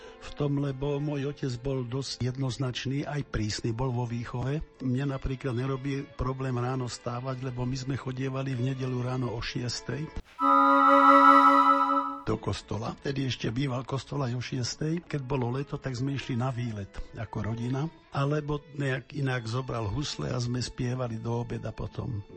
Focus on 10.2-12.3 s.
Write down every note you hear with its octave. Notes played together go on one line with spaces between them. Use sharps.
C#4 B5 D#6 E6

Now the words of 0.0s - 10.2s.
v tom, lebo môj otec bol dosť jednoznačný, aj prísny bol vo výchove. Mne napríklad nerobí problém ráno stávať, lebo my sme chodievali v nedelu ráno o 6.